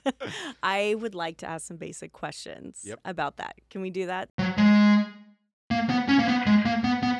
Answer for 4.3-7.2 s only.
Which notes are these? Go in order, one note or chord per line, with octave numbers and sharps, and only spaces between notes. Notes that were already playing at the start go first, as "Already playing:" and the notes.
F#3
G#3
A#3
B3
C#4
A#3
B3
G#3
A#3
B3
B3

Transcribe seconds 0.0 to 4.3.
I would like to ask some basic questions Yep. about that. Can we do that?